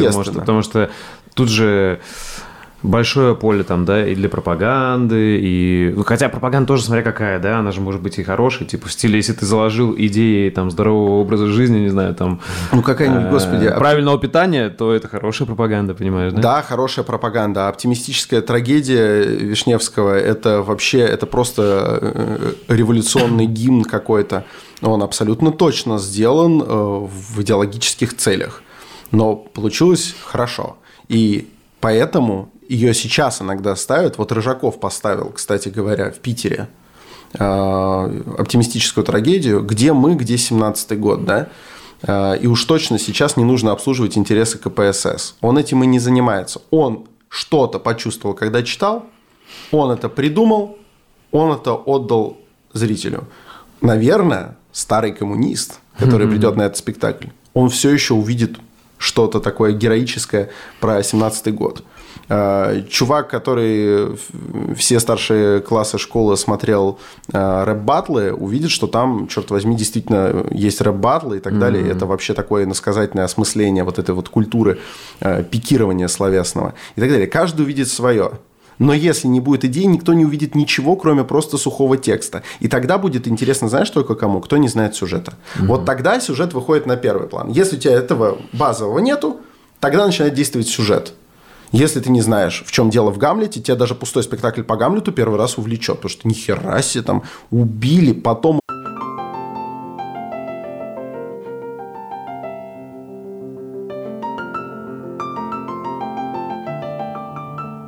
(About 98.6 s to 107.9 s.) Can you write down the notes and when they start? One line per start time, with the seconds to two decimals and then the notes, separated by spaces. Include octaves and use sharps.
98.69 C3 E6
98.85 A3 E6
98.96 D6
99.01 C3 C6
99.18 F3 G5
99.33 C3 A5
99.50 A3 A5
99.66 C3
99.83 F3
99.99 C3 G5
100.15 A3 F5
100.32 C3 E5
100.47 F3 E5
100.64 C3 D5
100.80 A3 E5
100.97 C3 C5
101.13 F3 A#4
101.29 G3 A#4
101.45 C3 A#4
101.62 C3 A#4
101.79 G3 G5
101.94 G3 A5
102.11 C3 G5
102.27 C3 F5
102.43 G3 E5
102.59 G3
102.75 C3
102.92 C3
103.08 G3
103.24 G3
103.41 C3
103.57 C3
103.74 G3
103.90 C3 D5
104.05 A3
104.22 C3 A#5
104.38 F3 F6
104.54 C3 E6
104.72 A3
104.87 C3
105.03 F3
105.20 C3 D6
105.36 A3 A#5
105.52 C3 E6
105.68 F3 C6
105.84 C3 A#5
106.01 A3 G5
106.17 C3 G5
106.34 F3 A5
106.50 A3 G5
106.67 D3 E5
106.82 D3 D5
106.99 A3 G5
107.15 A3 D6
107.31 D3
107.36 D6
107.48 D3
107.58 E6
107.63 A3